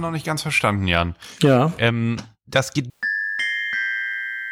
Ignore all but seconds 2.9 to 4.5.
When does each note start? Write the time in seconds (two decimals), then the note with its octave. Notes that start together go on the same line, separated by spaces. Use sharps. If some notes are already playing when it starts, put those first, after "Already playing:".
3.03 G#6 A6
3.39 A#6 C7 G7
3.73 G6 B6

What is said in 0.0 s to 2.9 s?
noch nicht ganz verstanden, Jan. Ja. Ähm, das geht